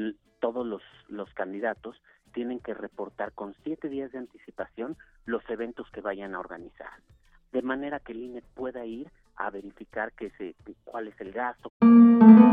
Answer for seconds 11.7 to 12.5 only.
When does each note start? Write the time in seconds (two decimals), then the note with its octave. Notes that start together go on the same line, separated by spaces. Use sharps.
11.82 A#3
12.21 A3
12.28 A#3
12.37 B3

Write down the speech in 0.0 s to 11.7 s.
todos los, los candidatos tienen que reportar con siete días de anticipación los eventos que vayan a organizar, de manera que el INE pueda ir a verificar que se, cuál es el gasto,